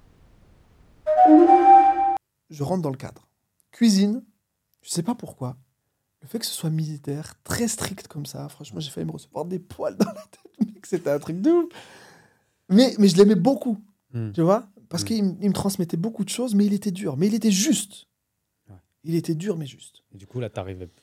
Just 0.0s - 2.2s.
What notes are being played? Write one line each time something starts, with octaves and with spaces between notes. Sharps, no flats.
D#5
F#5
D#4
F4
G5